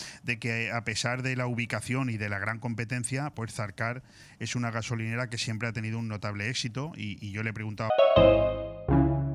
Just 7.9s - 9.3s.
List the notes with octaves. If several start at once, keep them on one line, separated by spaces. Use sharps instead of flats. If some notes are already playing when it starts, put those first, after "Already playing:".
Already playing: D#5 F#5
C#5 E5
G#1 G#2 E3 C5 D#5
C#2 C#3 E3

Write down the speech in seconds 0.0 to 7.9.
de que a pesar de la ubicación y de la gran competencia, pues Zarcar es una gasolinera que siempre ha tenido un notable éxito y, y yo le preguntaba